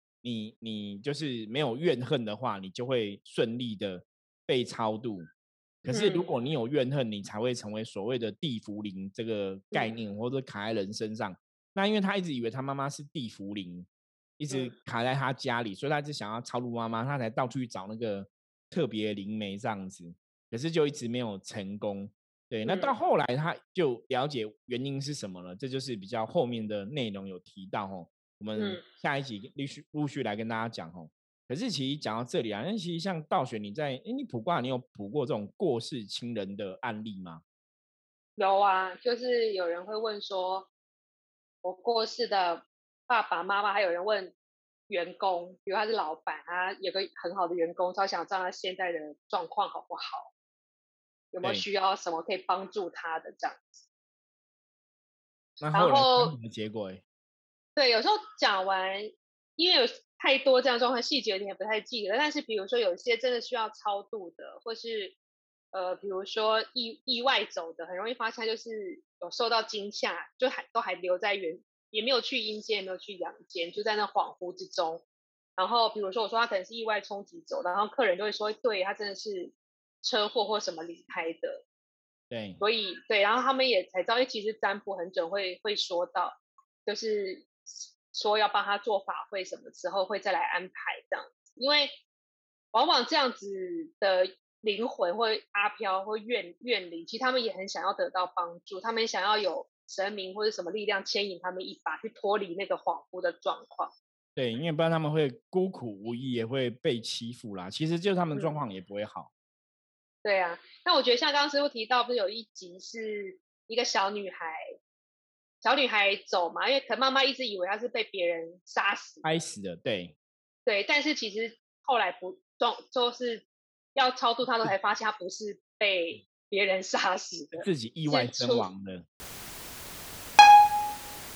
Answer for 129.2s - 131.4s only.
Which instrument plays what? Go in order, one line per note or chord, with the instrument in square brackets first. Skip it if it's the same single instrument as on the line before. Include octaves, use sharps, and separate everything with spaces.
[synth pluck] G#5